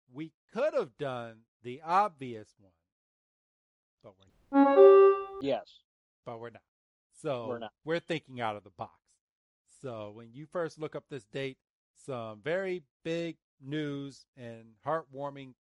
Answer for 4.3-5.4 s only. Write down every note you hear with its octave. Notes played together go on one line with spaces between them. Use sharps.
C#4
C#5
G4